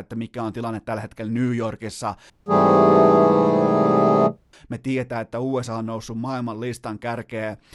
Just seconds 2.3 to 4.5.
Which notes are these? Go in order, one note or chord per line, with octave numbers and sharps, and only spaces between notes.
G#2 C3 E3 G3 A3 G#4